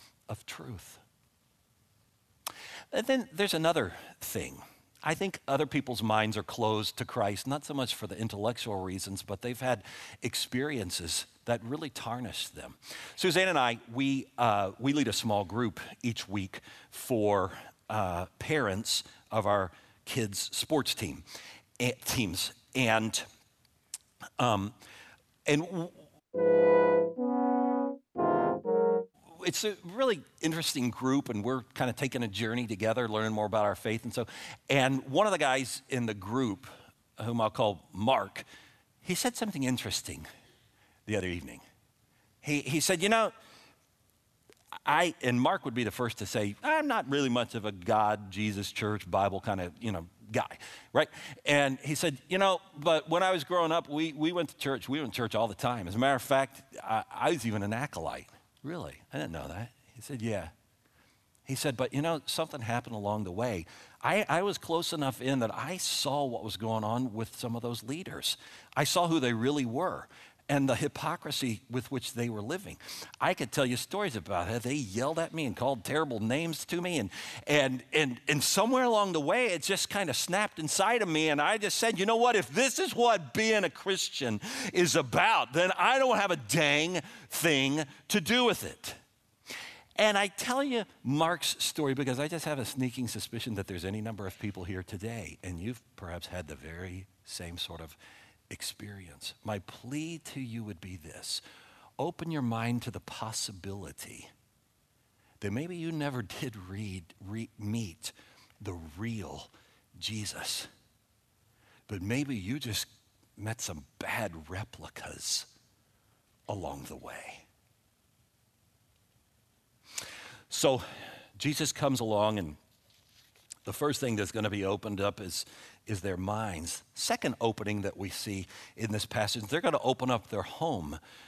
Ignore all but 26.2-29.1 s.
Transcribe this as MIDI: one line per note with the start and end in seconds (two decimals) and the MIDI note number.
26.36 27.09 44
26.36 27.09 53
26.36 27.09 64
26.36 27.09 71
27.18 27.90 59
27.18 27.90 61
28.16 28.55 40
28.16 28.55 44
28.16 28.55 48
28.16 28.55 51
28.16 28.55 60
28.16 28.55 65
28.64 28.97 44
28.64 28.97 54
28.64 28.97 70